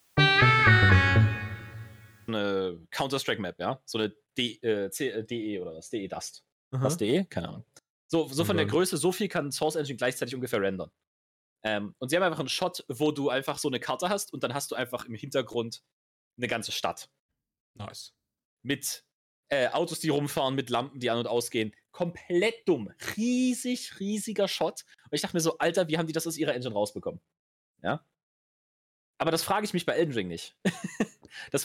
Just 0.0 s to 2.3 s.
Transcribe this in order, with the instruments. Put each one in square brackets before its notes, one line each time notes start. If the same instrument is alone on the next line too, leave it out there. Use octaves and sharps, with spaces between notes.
[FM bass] D3 [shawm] G4
[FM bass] B2 [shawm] A4
[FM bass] A2 [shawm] F#4
[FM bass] G2
[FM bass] F#2 [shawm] C#4
[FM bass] A2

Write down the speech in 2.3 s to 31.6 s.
eine Counter-Strike-Map, ja? So eine D, äh, C, äh, DE oder was? DE Dust. Aha. Was DE? Keine Ahnung. So, so von der dann- Größe, so viel kann Source Engine gleichzeitig ungefähr rendern. Ähm, und sie haben einfach einen Shot, wo du einfach so eine Karte hast und dann hast du einfach im Hintergrund eine ganze Stadt Nice. mit äh, Autos, die rumfahren, mit Lampen, die an und ausgehen. Komplett dumm. Riesig, riesiger Shot. Und ich dachte mir so, Alter, wie haben die das aus ihrer Engine rausbekommen? Ja. Aber das frage ich mich bei Elden Ring nicht. das